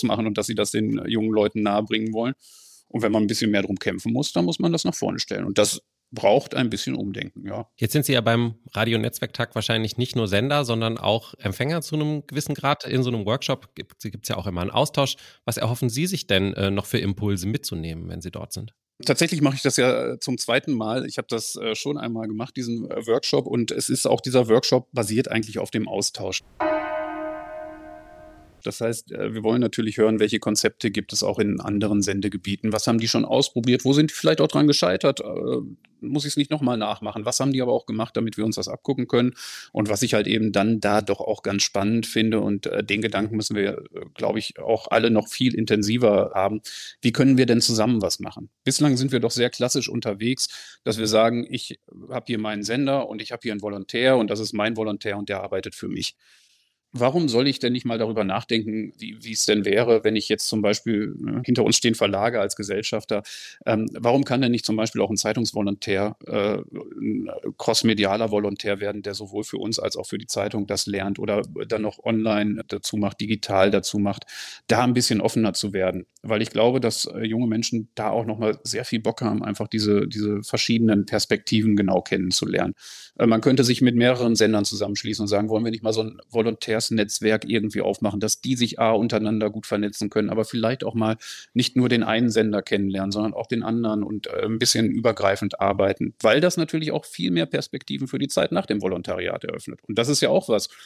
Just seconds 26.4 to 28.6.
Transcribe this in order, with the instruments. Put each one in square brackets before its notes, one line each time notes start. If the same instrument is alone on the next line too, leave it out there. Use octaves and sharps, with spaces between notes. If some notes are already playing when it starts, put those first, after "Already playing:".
[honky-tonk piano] D#4 F4 D#5 F#5 A5 B5